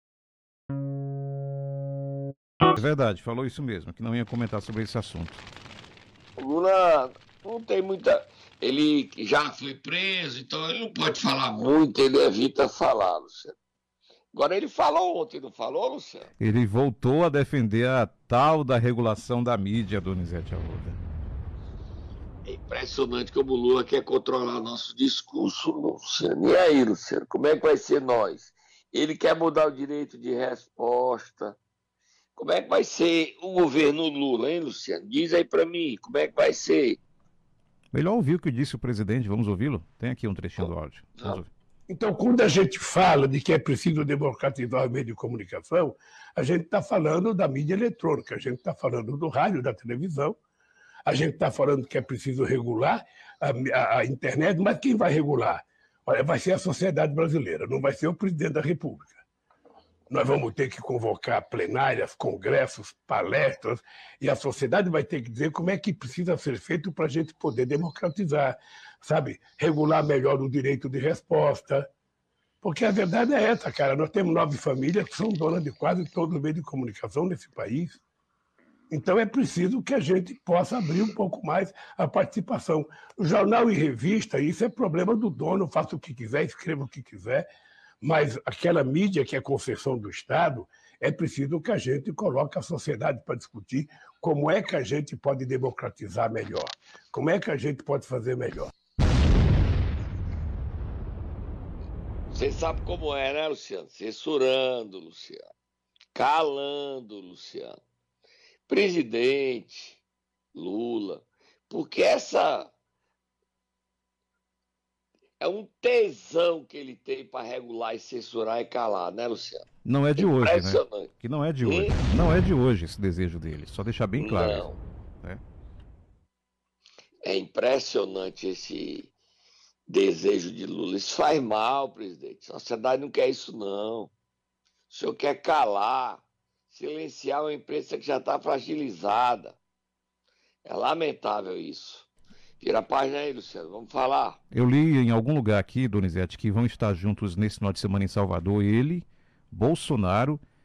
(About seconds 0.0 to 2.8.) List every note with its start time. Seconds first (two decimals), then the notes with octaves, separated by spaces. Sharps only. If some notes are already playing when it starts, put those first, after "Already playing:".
0.69 C#3
2.61 E3 D4 F#4